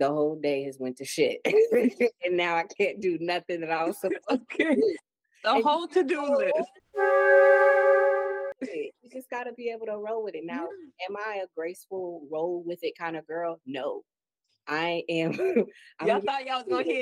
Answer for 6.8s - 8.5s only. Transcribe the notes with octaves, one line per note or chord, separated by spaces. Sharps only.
G4 G#4 C#5